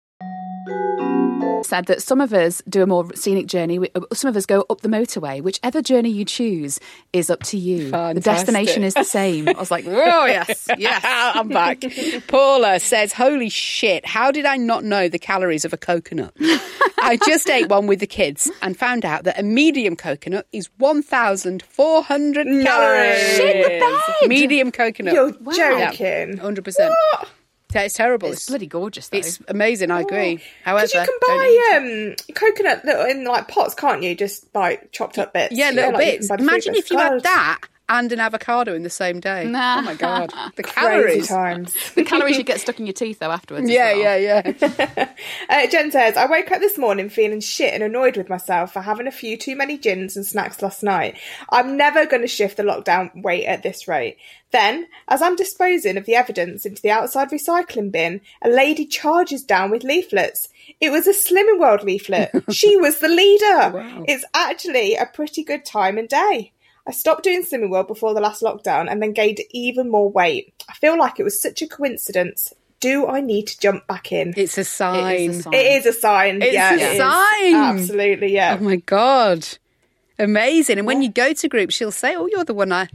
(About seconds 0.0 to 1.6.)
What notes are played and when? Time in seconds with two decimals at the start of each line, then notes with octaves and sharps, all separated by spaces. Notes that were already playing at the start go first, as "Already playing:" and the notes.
0.21 F#3
0.66 F#4 G4 B4 G#5
0.98 F#3 B3 C#4 F4 G4
1.40 A4 B4 C5 E5 F5 A5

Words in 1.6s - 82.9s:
said that some of us do a more scenic journey. we- uh, Some of us go up the motorway. Whichever journey you choose is up to you. The destination is the same. I was like, oh yes, yes. I'm back. Paula says, Holy shit, how did I not know the calories of a coconut? I just ate one with the kids and found out that a medium coconut is 1,400 calories. Shit the bed. Medium coconut. You're Yeah, joking. 100%. Yeah, It's terrible. It's bloody gorgeous though. It's amazing, I agree. However, you can buy um, coconut little in like pots, can't you? Just like chopped up bits. Yeah, little like bits. can buy Imagine if you had that and an avocado in the same day. Nah. Oh my god, the calories. times. the calories you get stuck in your teeth though afterwards. Yeah, well. yeah, yeah. Uh, Jen says, I woke up this morning feeling shit and annoyed with myself for having a few too many gins and snacks last night. I'm never going to shift the lockdown weight at this rate. Then, as I'm disposing of the evidence into the outside recycling bin, a lady charges down with leaflets. It was a Slimming World leaflet. she was the leader. It's actually a pretty good time and day. I stopped doing Slimming World before the last lockdown and then gained even more weight. I feel like it was such a coincidence. Do I need to jump back in? It's a sign. It is a sign. It is a sign. It's yeah, a it is. sign. Absolutely, yeah. Oh my god. Amazing. And when you go to groups, she'll say, Oh, you're the one I